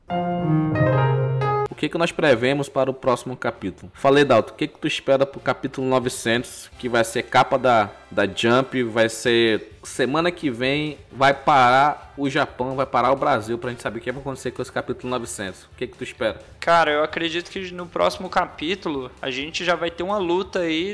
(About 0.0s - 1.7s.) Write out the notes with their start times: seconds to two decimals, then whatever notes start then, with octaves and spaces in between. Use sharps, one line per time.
0.09 F3 F5
0.42 D#3
0.75 C3 D#5
0.86 C5
0.93 G#4
0.98 A#4
1.41 G#4